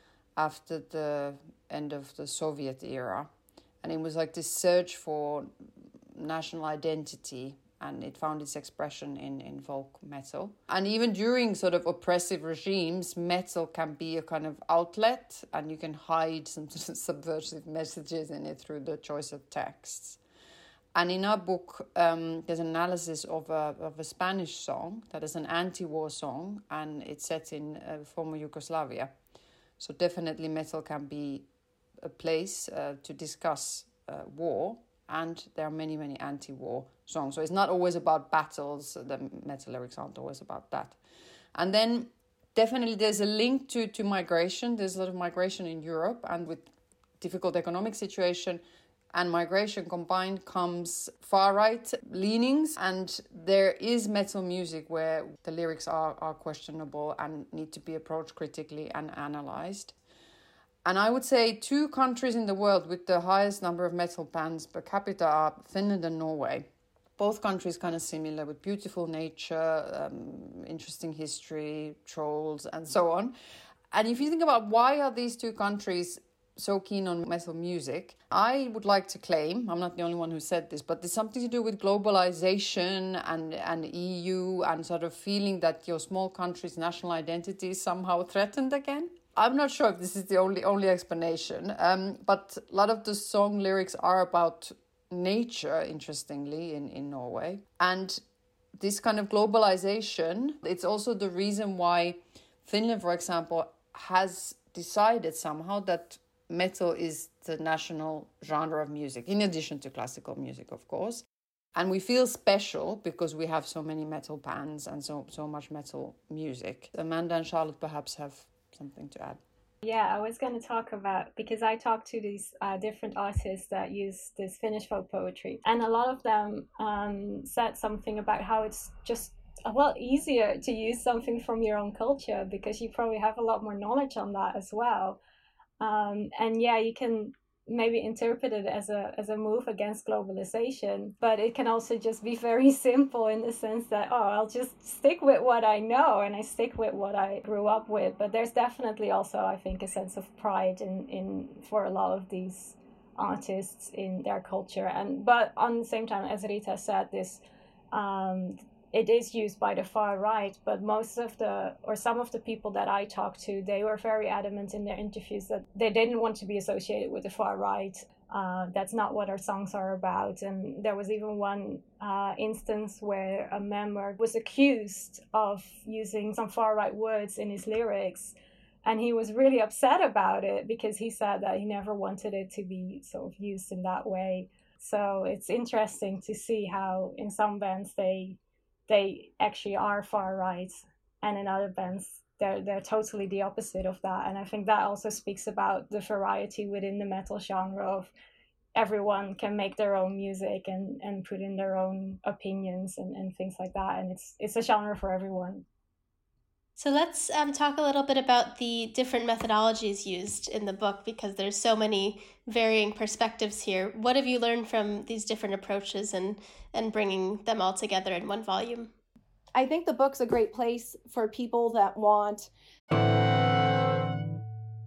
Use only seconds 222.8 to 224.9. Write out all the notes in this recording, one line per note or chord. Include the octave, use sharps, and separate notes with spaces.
A2 D3 E3 A3 B3 C4 E4 F#5